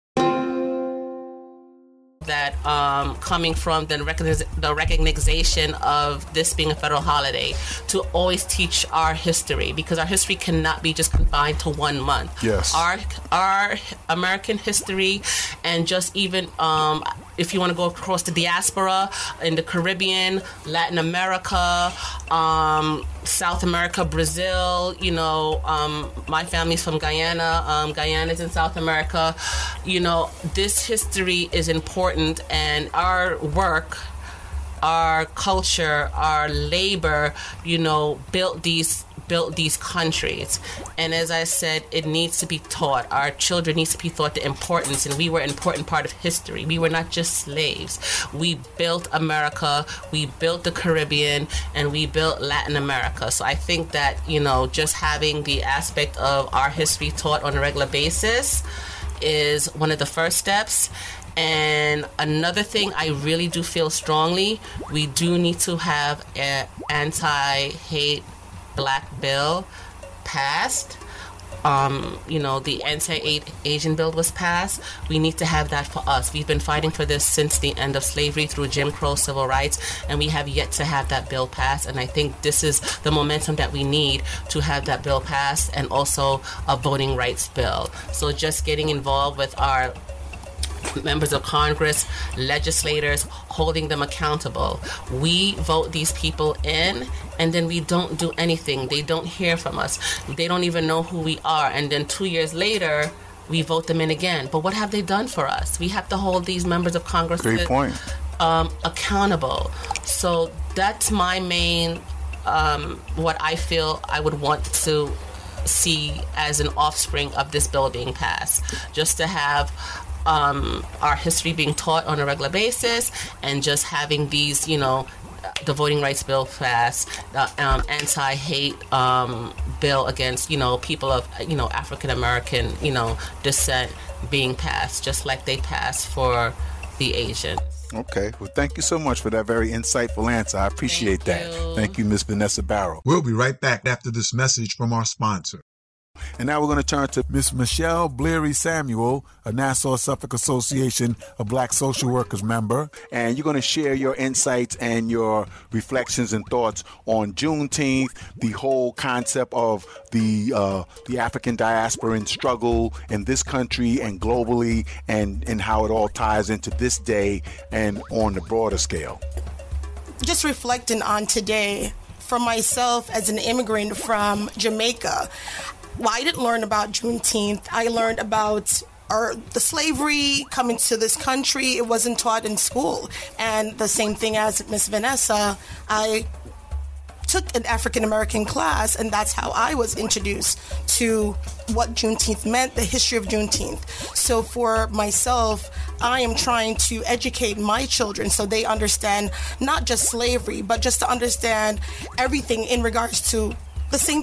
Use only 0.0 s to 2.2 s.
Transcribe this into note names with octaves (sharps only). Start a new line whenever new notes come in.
C4 F4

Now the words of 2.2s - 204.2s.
that um, coming from the, recogniz- the recognition of this being a federal holiday to always teach our history because our history cannot be just confined to one month. Yes. Our our American history and just even um, if you want to go across the diaspora in the Caribbean, Latin America, um, South America, Brazil. You know, um, my family's from Guyana. Um, Guyana is in South America. You know, this history is important, and our work our culture, our labor, you know, built these built these countries. And as I said, it needs to be taught. Our children needs to be taught the importance and we were an important part of history. We were not just slaves. We built America, we built the Caribbean, and we built Latin America. So I think that, you know, just having the aspect of our history taught on a regular basis is one of the first steps. And another thing I really do feel strongly, we do need to have an anti-hate black bill passed. Um, you know, the anti-Asian bill was passed. We need to have that for us. We've been fighting for this since the end of slavery through Jim Crow civil rights, and we have yet to have that bill passed. And I think this is the momentum that we need to have that bill passed, and also a voting rights bill. So just getting involved with our members of Congress, legislators, holding them accountable. We vote these people in and then we don't do anything. They don't hear from us. They don't even know who we are. And then two years later, we vote them in again. But what have they done for us? We have to hold these members of Congress Great to- point. um, accountable. So that's my main, um, what I feel I would want to see as an offspring of this bill being passed. Just to have um, our history being taught on a regular basis and just having these, you know, the voting rights bill passed, the um, anti-hate um, bill against you know people of you know African American you know descent being passed, just like they passed for the Asians. Okay. Well, thank you so much for that very insightful answer. I appreciate Thank that. you. Thank you, Miss Vanessa Barrow. We'll be right back after this message from our sponsor. And now we're going to turn to Miss Michelle Bleary Samuel, a Nassau Suffolk Association of Black Social Workers member. and you're going to share your insights and your reflections and thoughts on Juneteenth, the whole concept of the uh, the African diasporan struggle in this country and globally, and and how it all ties into this day and on the broader scale. just reflecting on today for myself as an immigrant from Jamaica. Well, I didn't learn about Juneteenth. I learned about our, the slavery coming to this country. It wasn't taught in school. And the same thing as Miss Vanessa, I took an African American class, and that's how I was introduced to what Juneteenth meant, the history of Juneteenth. So for myself, I am trying to educate my children so they understand not just slavery, but just to understand everything in regards to the same